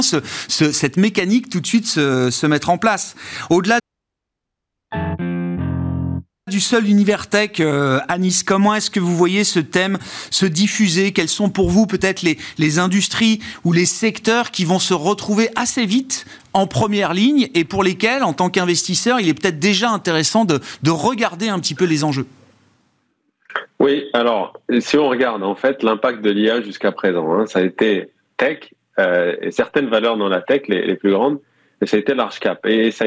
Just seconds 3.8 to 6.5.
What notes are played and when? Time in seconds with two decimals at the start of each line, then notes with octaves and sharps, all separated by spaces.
4.92 F2 D#3 G#3 G#4 E5 A5
5.19 F3 C4
5.57 F2 C3 D#4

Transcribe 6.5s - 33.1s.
du seul univers tech, euh, Anis, comment est-ce que vous voyez ce thème se diffuser? Quelles sont pour vous peut-être les, les industries ou les secteurs qui vont se retrouver assez vite en première ligne et pour lesquels, en tant qu'investisseur, il est peut-être déjà intéressant de, de regarder un petit peu les enjeux? Oui, alors si on regarde en fait l'impact de l'IA jusqu'à présent, hein, ça a été tech euh, et certaines valeurs dans la tech, les, plus grandes, et ça a été large cap. Et ça